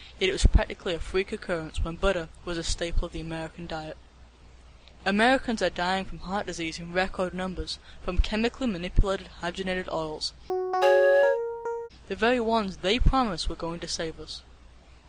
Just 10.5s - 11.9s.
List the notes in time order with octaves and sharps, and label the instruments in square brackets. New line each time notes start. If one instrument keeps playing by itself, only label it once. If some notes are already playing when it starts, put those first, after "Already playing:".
Already playing: [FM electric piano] F#4
F#4
[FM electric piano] G#4 [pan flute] C#5
[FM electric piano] A#4
A#4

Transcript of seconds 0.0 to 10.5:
yet it was practically a freak occurrence when butter was a staple of the American diet. Americans are dying from heart disease in record numbers from chemically manipulated hydrogenated oils,